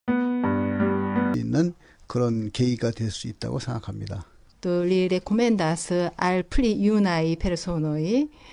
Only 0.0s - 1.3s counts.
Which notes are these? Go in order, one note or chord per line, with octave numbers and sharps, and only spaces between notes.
B3
G2
G3
B3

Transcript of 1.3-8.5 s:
있는 그런 계기가 될수 있다고 생각합니다. 또 recomendas al pli junai personoi